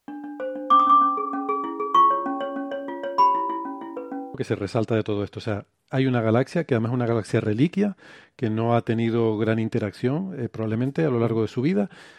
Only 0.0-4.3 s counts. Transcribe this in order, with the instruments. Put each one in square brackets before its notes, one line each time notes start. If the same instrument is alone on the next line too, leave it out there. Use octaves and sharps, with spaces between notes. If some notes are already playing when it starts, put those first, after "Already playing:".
[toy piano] D4
D4
C5
D4
C#4 D6
D#6
C#4 D6
C#4
G#4
C#4
G#4
E4
G#4
F4 C#6
C#5
C#4
C#5
C#4
C#5
F4
C#5
G4 B5
E4
E4
C#4
E4
B4
C#4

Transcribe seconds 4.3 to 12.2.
Que se resalta de todo esto. O sea, hay una galaxia que además es una galaxia reliquia, que no ha tenido gran interacción eh, probablemente a lo largo de su vida